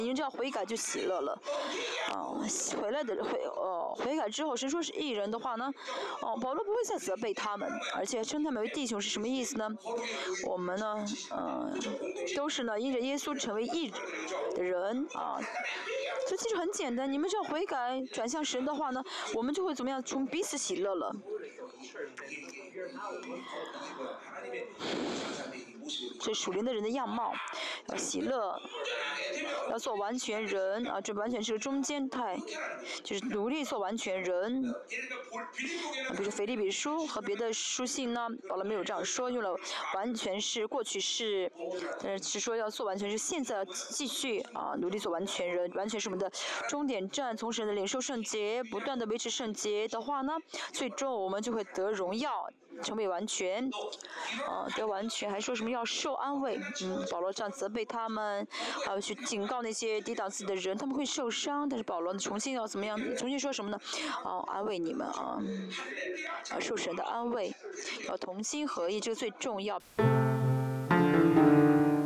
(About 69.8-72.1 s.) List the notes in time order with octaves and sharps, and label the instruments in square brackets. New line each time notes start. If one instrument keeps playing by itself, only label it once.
[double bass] C3 [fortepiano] A3
[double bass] C3
[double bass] D3 [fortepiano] F3
[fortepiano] E3
[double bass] D3 [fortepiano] D#3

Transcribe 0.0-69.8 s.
因为这样悔改就喜乐了。哦，回来的悔哦，悔改之后，谁说是艺人的话呢？哦，保罗不会再责备他们，而且称他们为弟兄是什么意思呢？我们呢，嗯，都是呢，因着耶稣成为义的人啊。其实很简单，你们只要悔改转向神的话呢，我们就会怎么样？从彼此喜乐了。这属灵的人的样貌，要喜乐，要做完全人啊，这完全是个中间态，就是努力做完全人。比如腓立比书和别的书信呢，保罗没有这样说，用了完全是过去式，呃，是说要做完全是现在继续啊，努力做完全人，完全是我们的终点站，从神的领受圣洁，不断的维持圣洁的话呢，最终我们就会得荣耀。成为完全，啊，得完全，还说什么要受安慰？嗯，保罗这样责备他们，还要去警告那些抵挡自己的人，他们会受伤。但是保罗重新要怎么样？重新说什么呢？啊，安慰你们啊，啊，受神的安慰，要同心合意，这个最重要。